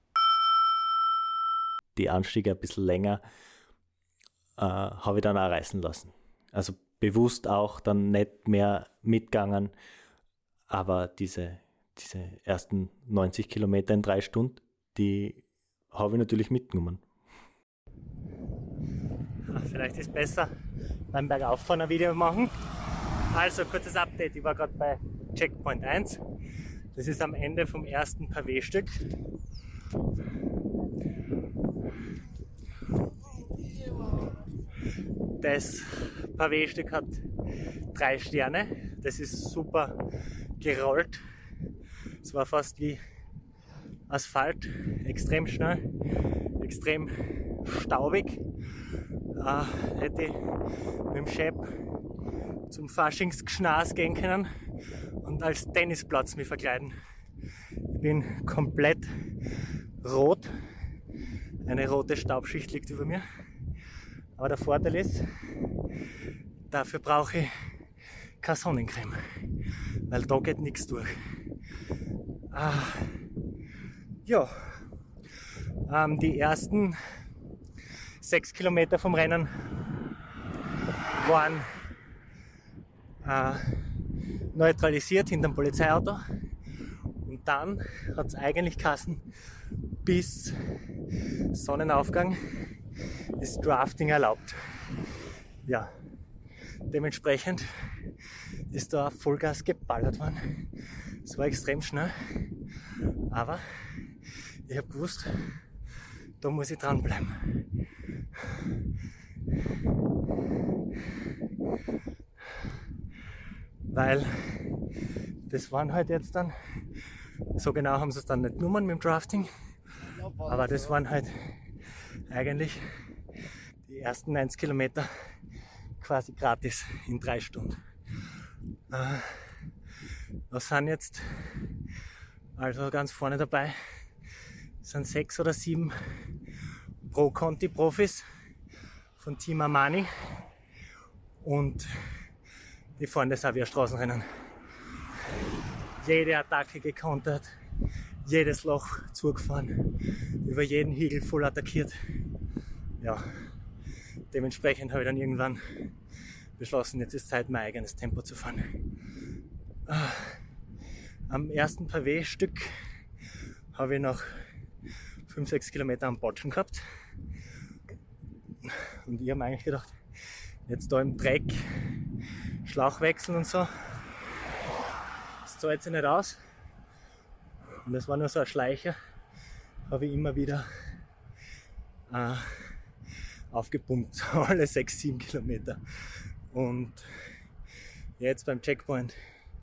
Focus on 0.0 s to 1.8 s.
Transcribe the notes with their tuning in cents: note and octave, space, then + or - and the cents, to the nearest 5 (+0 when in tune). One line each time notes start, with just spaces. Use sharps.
E6 +15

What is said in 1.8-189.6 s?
die Anstiege ein bisschen länger, äh, habe ich dann auch reißen lassen. Also bewusst auch dann nicht mehr mitgegangen, aber diese, diese ersten 90 Kilometer in drei Stunden, die habe ich natürlich mitgenommen. Vielleicht ist es besser beim Bergauffahren ein Video machen. Also, kurzes Update. Ich war gerade bei Checkpoint 1. Das ist am Ende vom ersten Pavé-Stück. Das Pavé-Stück hat drei Sterne. Das ist super gerollt. Es war fast wie Asphalt. Extrem schnell, extrem staubig. Äh, hätte ich mit dem Shep zum Faschingsgschnas gehen können und als Tennisplatz mich verkleiden. Ich bin komplett rot. Eine rote Staubschicht liegt über mir. Aber der Vorteil ist, dafür brauche ich keine Sonnencreme, weil da geht nichts durch. Ah, Ja, ähm, die ersten sechs Kilometer vom Rennen waren äh, neutralisiert hinterm Polizeiauto. Und dann hat es eigentlich Kassen bis Sonnenaufgang ist Drafting erlaubt. Ja, dementsprechend ist da Vollgas geballert worden. Es war extrem schnell, aber ich habe gewusst, da muss ich dranbleiben. Weil das waren halt jetzt dann, so genau haben sie es dann nicht genommen mit dem Drafting, aber das waren halt eigentlich die ersten 90 Kilometer quasi gratis in drei Stunden. Äh, was sind jetzt also ganz vorne dabei? sind sechs oder sieben Pro Conti Profis von Team Armani und die fahren wie ein Straßenrennen. Jede Attacke gekontert, jedes Loch zugefahren, über jeden Hügel voll attackiert. Ja, dementsprechend habe ich dann irgendwann beschlossen, jetzt ist Zeit, mein eigenes Tempo zu fahren. Ah, am ersten Pavé-Stück habe ich noch 5, 6 Kilometer am Botschen gehabt. Und ich habe eigentlich gedacht, jetzt da im Dreck, Schlauch wechseln und so, das zahlt sich nicht aus. Und das war nur so ein Schleicher, habe ich immer wieder äh, aufgepumpt, alle 6, 7 Kilometer. Und jetzt beim Checkpoint